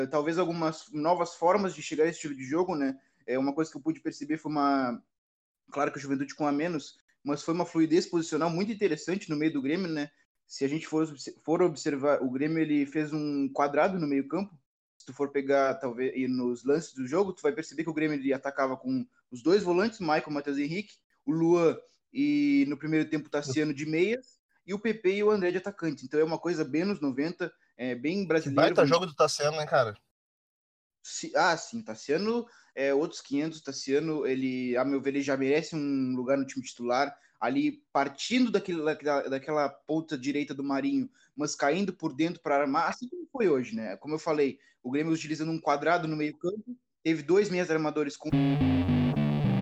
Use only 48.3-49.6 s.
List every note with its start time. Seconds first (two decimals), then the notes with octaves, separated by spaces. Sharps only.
48.32 D3 C#4
48.61 F#2 C4
48.88 D3 B3
49.16 D3 A3
49.44 B2 G3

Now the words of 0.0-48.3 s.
Uh, talvez algumas novas formas de chegar a esse estilo de jogo, né? É uma coisa que eu pude perceber foi uma, claro que a Juventude com a menos, mas foi uma fluidez posicional muito interessante no meio do Grêmio, né? Se a gente for, for observar, o Grêmio ele fez um quadrado no meio campo. Se tu for pegar talvez e nos lances do jogo, tu vai perceber que o Grêmio ele atacava com os dois volantes, Michael, Matheus Henrique, o Luan e no primeiro tempo o Tassiano de meias, e o PP e o André de atacante. Então é uma coisa bem nos 90, é bem brasileiro. Que baita jogo do Tassiano, né, cara? ah, sim, Tassiano é outros 500. Tassiano, ele, a meu ver, ele já merece um lugar no time titular. Ali, partindo daquele, daquela, daquela ponta direita do Marinho, mas caindo por dentro para armar, assim como foi hoje, né? Como eu falei, o Grêmio utilizando um quadrado no meio-campo teve dois meias armadores com